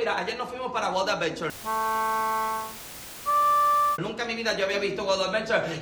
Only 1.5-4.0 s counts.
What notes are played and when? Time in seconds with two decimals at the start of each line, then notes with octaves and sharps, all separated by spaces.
1.66 A3
3.27 D5